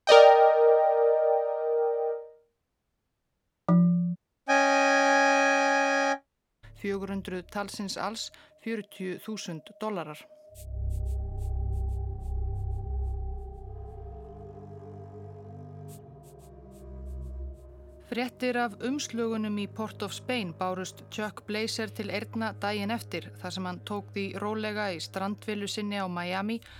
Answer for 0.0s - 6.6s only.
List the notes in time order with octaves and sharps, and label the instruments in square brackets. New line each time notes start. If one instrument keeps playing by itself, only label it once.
[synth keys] A#4 D5 D#5 G5
[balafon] F3
[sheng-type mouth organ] C#4 D#5 G5 G#5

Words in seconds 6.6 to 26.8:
400 talsins alls, 40.000 dólarar. Frettir af umslugunum í Port of Spain bárust Chuck Blazer til erna daginn eftir þar sem hann tók því rólega í strandvilu sinni á Miami,